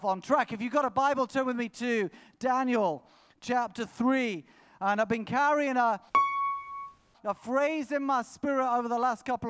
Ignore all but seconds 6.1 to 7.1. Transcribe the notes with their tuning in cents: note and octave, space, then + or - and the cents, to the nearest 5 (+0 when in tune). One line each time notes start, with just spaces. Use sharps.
C#6 +0